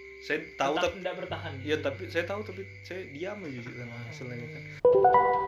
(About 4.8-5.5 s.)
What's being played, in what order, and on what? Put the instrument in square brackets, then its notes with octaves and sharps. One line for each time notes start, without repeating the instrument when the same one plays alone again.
[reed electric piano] B4
G4
F#5
B5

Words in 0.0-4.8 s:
saya tahu tetap tapi tidak bertahan. Iya tapi saya tahu tapi saya diam aja sih sama istilahnya kan.